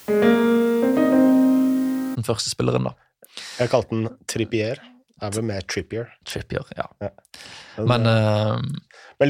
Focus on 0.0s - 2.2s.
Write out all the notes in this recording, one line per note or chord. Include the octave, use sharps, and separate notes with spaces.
G#3
A#3
C4
D#4
C4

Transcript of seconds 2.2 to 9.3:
den første spilleren, da. Jeg kalte den Trippier. Er vel med Trippier. Trippier, ja. ja. Men, men, men